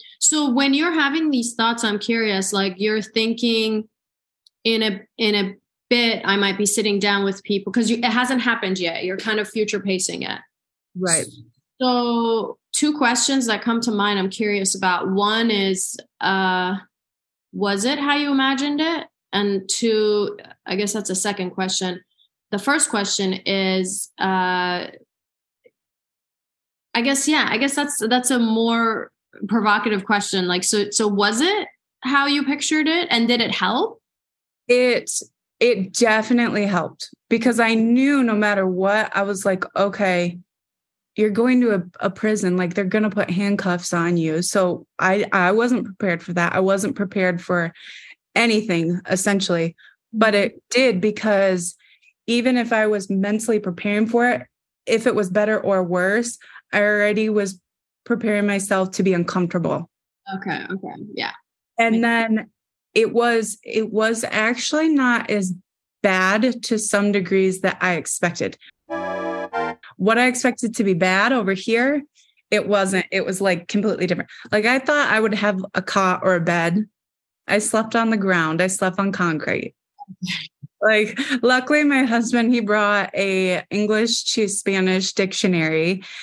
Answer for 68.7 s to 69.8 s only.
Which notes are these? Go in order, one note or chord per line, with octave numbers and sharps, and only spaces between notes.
F#2 E4 D5 G#5
E2 A#4 F5 G5 A5 C6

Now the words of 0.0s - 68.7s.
So when you're having these thoughts, I'm curious, like you're thinking in a in a bit, I might be sitting down with people because it hasn't happened yet. You're kind of future pacing it. Right. So two questions that come to mind I'm curious about. One is uh was it how you imagined it? And two, I guess that's a second question. The first question is uh I guess yeah, I guess that's that's a more provocative question. Like, so, so was it how you pictured it, and did it help? It it definitely helped because I knew no matter what, I was like, okay, you're going to a, a prison, like they're gonna put handcuffs on you. So I I wasn't prepared for that. I wasn't prepared for anything essentially, but it did because even if I was mentally preparing for it, if it was better or worse, I already was preparing myself to be uncomfortable. Okay. Okay. Yeah. And then it was it was actually not as bad to some degrees that I expected.